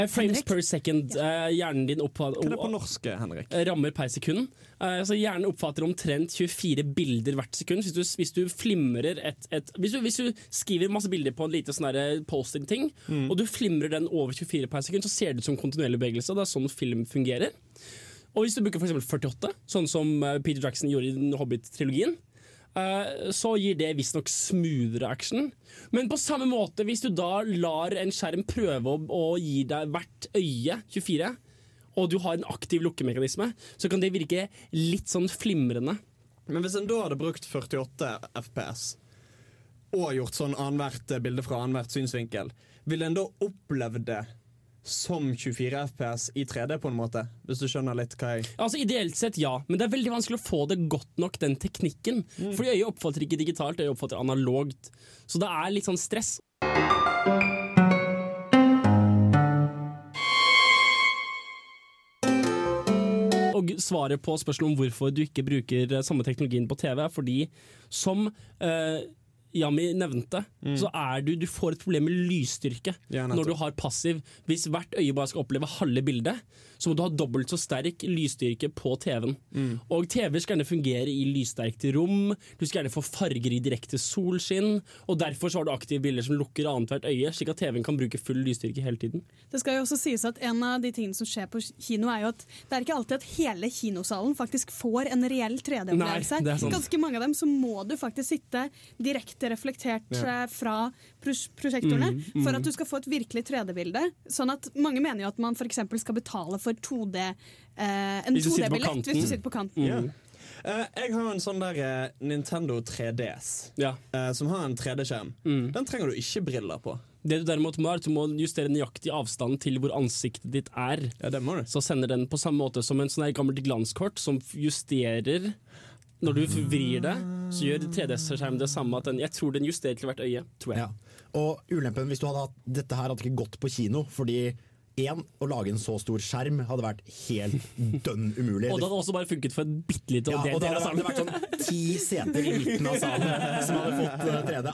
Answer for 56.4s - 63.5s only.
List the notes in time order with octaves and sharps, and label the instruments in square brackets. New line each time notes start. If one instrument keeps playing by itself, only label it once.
[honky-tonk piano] D2
D#2
D6
F5
G3
D7
[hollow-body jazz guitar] F#3
C#5
C4
G#2
D3
[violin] C6 C#6
[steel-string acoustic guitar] C4 G4
F3 A4
[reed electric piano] C2 C5
[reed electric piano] G3 [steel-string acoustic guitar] A3
[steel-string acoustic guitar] F#4 F#5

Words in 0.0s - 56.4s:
Uh, frames Henrik? per second. Uh, hjernen din oppfatter Hva er det på norsk, Henrik? Rammer per sekund. Eh, så hjernen oppfatter omtrent 24 bilder hvert sekund. Hvis du, hvis du flimrer et, et hvis, du, hvis du skriver masse bilder på en lite sånn post-it-ting, Mm. og du flimrer den over 24 per sekund, så ser det ut som kontinuerlig bevegelse. Det er sånn film fungerer. Og hvis du bruker eksempel 48, sånn som eh, Peter Jackson gjorde i Hobbit-trilogien, eh, så gir det visstnok smoothere action. Men på samme måte, hvis du da lar en skjerm prøve å, gi deg hvert øye 24, og du har en aktiv lukkemekanisme, så kan det virke litt sånn flimrende. Men hvis en da hadde brukt 48 FPS og gjort sånn annethvert bilde fra annethvert synsvinkel, ville en da opplevd det som 24 FPS i 3D, på en måte? Hvis du skjønner litt hva jeg Altså Ideelt sett ja, men det er veldig vanskelig å få det godt nok, den teknikken. Fordi øyet oppfatter ikke digitalt, øyet oppfatter analogt. Så det er litt sånn stress.